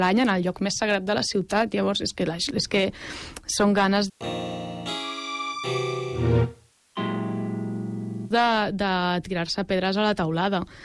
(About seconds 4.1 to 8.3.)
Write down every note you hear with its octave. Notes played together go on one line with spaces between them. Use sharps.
A#1 F2 D#3
C#4 E4 G#4 D6
C3 E3 F#3
E2 A#2 A#3
A#2 F#3 G#3 E4 G4 C6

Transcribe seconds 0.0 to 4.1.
l'any en el lloc més sagrat de la ciutat. Llavors és que, la, és que són ganes